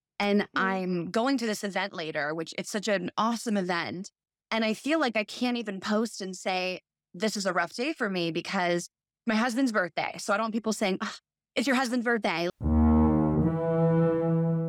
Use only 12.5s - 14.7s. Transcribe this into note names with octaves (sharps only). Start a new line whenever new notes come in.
D#2
E3